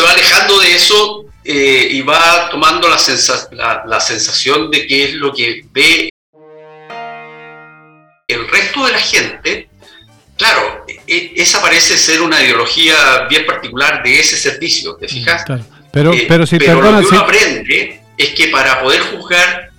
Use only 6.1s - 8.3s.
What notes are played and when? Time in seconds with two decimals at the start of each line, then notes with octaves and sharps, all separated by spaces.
6.35 D#3
6.90 A#3 D#5 F5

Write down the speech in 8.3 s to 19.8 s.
el resto de la gente, claro, esa parece ser una ideología bien particular de ese servicio, ¿te fijas? Pero, eh, pero si pero lo que uno aprende es que para poder juzgar